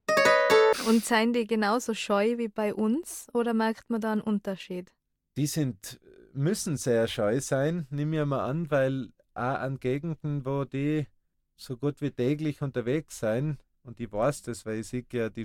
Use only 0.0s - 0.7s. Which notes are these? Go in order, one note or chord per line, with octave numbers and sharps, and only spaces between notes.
D#5
C#5
B4 D#5
A4 C#5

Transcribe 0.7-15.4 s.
Und seien die genauso scheu wie bei uns oder merkt man da einen Unterschied? Die sind, müssen sehr scheu sein, nimm mir mal an, weil auch an Gegenden, wo die so gut wie täglich unterwegs sein, und ich weiß das, weil ich sehe ja die